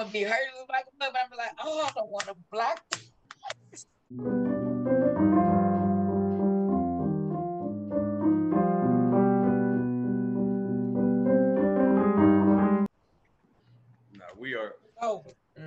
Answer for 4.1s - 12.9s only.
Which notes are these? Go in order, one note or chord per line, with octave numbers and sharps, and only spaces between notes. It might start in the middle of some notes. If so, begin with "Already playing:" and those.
Already playing: B2
G#4
G3 B3 B4
D4 D5
B2
D4 D5
F3 C4 C5
D4
G2 D#4
F3 F4
G2
G2
G3
G3
F2 F3 F4
D#3 G3 G4
F3 F4
G#2 D4
G#2 D4
F3 D#4
F3 G3 F4
B2
G3 G4
B2 B3 B4
B2
G3
G3
B2
G3 B3 B4
G3 C4 C5
G3 D4 D5
C4 C5
G3
G#3 G#4
G2 D#4
D#4
G3
G4
G#3 G#4